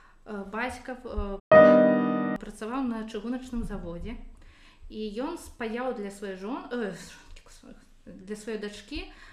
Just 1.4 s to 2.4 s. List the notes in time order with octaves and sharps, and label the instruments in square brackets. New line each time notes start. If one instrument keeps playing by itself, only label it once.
[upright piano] D#3 G3 B3 D4 [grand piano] D#5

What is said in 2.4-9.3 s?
працаваў на чыгуначным заводзе і ён спаяў для сваёй жон э, для сваёй дачки